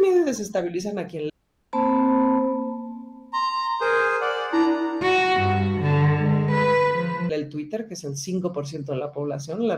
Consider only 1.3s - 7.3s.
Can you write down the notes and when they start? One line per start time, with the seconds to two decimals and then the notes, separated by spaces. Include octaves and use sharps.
1.73 A#3 C4 C5 A5 B5
3.33 A#5 C6
3.81 G#4 A#4 C5
4.21 D5 F#5
4.53 D4 E4 A#5
5.02 F#4
5.41 G2
5.81 D3
6.19 G#3
6.52 B4
6.95 F3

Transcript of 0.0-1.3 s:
miedo y desestabilizan a quien